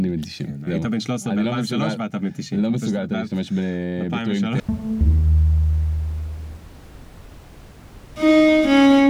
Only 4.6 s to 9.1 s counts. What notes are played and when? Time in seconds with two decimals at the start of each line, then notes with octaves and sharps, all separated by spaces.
4.69 A3
5.00 D#2
8.19 D#4
8.68 C#4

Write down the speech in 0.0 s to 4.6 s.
אני בן 90, כן. היית בן 13 אני לא ב-2003 מסוגל- ואתה בן 90. לא מסוגל להשתמש בביטויים 2003.